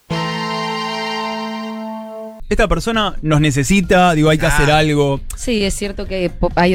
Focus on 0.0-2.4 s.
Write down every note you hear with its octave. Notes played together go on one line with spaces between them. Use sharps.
E3 A3 A4 G5 A#5 C6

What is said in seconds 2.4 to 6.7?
esta persona nos necesita, digo, hay que hacer algo. Sí, es cierto que hay